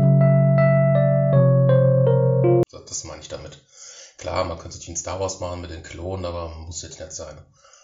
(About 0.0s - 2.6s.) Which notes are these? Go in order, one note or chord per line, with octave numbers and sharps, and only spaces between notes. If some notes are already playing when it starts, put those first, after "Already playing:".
Already playing: C#3 F#3 E5
E5
E5
D5
C3 F3 C#5
C5
A#4
F4